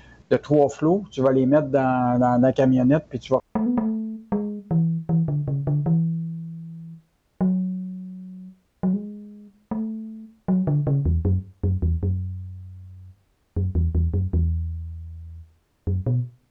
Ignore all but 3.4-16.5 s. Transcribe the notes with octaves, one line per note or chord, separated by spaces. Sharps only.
A3
B3
A3
G#3
E3
E3
D3
C#3
D3
E3
F#3
F#3
G#3
A3
F#3
D3
C#3
E2
F#2
F#2
E2
F#2
F#2
E2
E2
F#2
E2
F#2
B2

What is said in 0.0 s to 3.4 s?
de trois flots, tu vas les mettre dans, dans, dans la camionnette puis tu vas